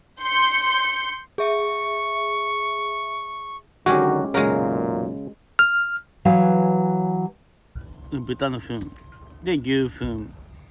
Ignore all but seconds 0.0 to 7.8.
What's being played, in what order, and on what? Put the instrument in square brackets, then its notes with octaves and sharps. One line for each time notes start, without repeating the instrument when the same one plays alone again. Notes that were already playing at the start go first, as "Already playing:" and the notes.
[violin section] C6 G6 C#7
[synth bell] G#4 E5 [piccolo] C#6
[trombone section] D3 D#3 F#3 [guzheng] G#3 C#4 G4 [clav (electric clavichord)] F#4
[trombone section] B1 F#2 A#2 [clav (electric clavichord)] C#3 [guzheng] G#3 F#4 A#4
[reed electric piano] F6
[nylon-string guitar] E3 F#3 C#5 F5 G#5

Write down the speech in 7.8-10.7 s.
豚の糞で牛糞